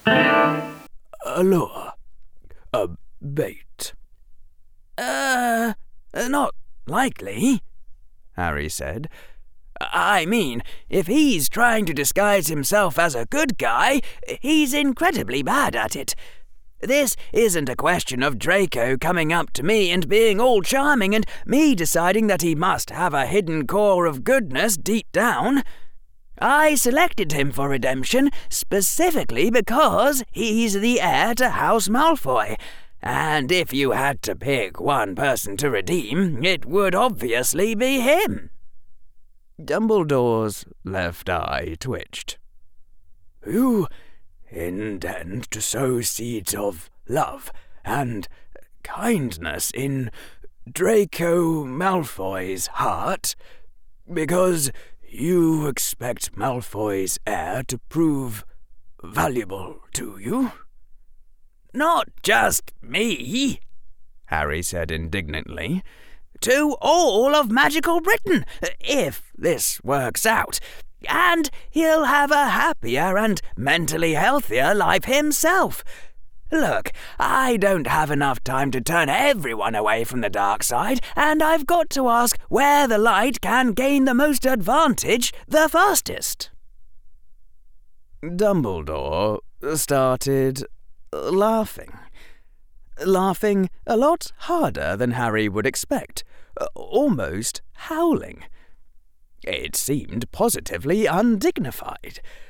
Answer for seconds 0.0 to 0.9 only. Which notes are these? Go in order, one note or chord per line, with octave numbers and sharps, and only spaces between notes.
D#3 A3 C4 D4 E4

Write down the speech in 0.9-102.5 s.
a lure, a bait. Uh, not likely, Harry said. I mean, if he's trying to disguise himself as a good guy, he's incredibly bad at it. This isn't a question of Draco coming up to me and being all charming and me deciding that he must have a hidden core of goodness deep down. I selected him for redemption specifically because he's the heir to House Malfoy. And if you had to pick one person to redeem, it would obviously be him. Dumbledore's left eye twitched. You intend to sow seeds of love and kindness in Draco Malfoy's heart because you expect Malfoy's heir to prove valuable to you? Not just me, Harry said indignantly. To all of magical Britain, if this works out. And he'll have a happier and mentally healthier life himself. Look, I don't have enough time to turn everyone away from the dark side, and I've got to ask where the light can gain the most advantage the fastest. Dumbledore started laughing. Laughing a lot harder than Harry would expect, almost howling. It seemed positively undignified.